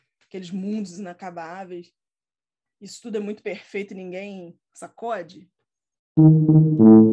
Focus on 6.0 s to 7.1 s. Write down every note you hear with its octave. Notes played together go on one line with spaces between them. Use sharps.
D#3
D#3
A2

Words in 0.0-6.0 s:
aqueles mundos inacabáveis. Isso tudo é muito perfeito e ninguém sacode,